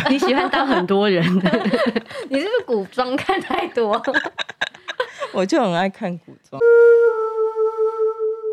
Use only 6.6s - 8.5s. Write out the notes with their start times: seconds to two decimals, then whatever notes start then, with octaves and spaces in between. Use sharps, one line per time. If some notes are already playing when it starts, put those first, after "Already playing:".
Already playing: A#4
7.07 A4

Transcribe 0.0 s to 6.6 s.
你喜欢当很多人，你是不是古装看太多？我就很爱看古装。